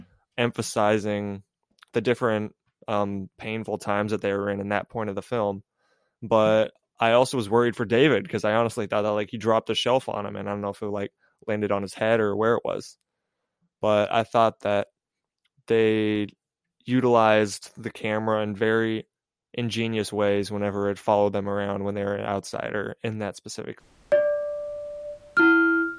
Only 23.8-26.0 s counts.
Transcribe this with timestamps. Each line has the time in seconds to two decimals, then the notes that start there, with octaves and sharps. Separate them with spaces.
24.12 D5
25.37 E4 F6